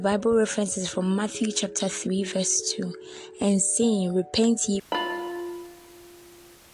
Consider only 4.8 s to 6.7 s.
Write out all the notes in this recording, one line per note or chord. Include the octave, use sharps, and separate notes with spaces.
F4 B5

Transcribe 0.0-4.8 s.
Bible reference is from Matthew chapter 3, verse 2, and saying, Repent ye,